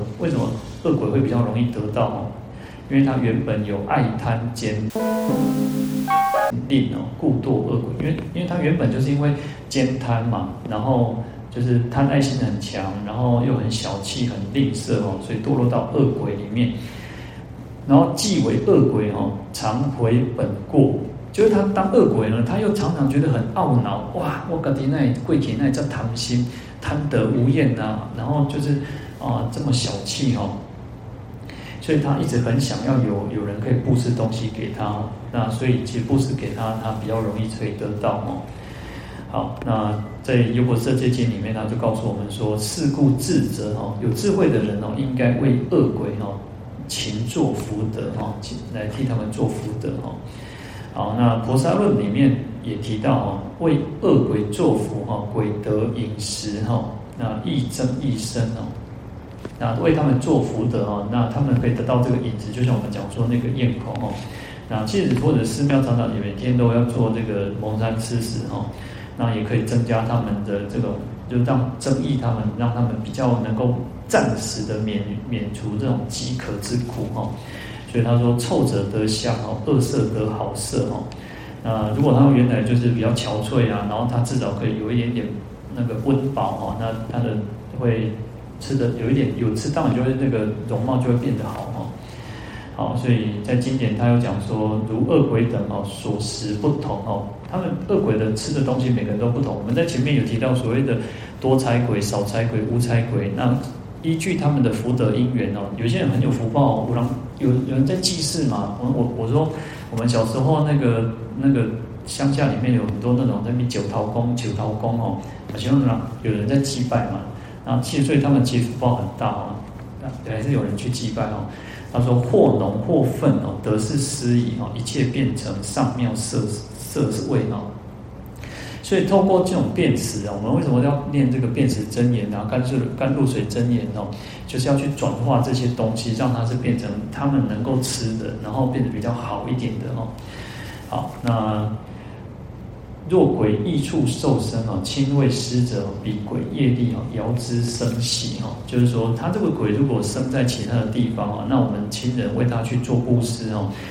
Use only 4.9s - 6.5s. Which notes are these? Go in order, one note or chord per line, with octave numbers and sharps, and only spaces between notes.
A3 B4
D3 G#3 C4
G5 C#6
C#5 D#5 F#5 G#5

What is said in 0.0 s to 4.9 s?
为什么？恶鬼会比较容易得到哦，因为他原本有爱贪慳